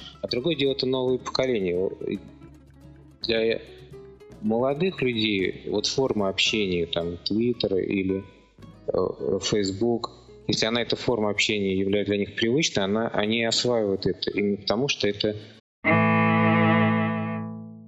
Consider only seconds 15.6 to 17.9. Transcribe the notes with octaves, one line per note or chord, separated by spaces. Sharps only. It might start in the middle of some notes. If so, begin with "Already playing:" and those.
A2 E3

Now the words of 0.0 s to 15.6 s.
а другое дело это новое поколение. И Для молодых людей вот форма общения там Твиттер или э, Facebook, если она эта форма общения является для них привычной, она, они осваивают это. Именно потому, что это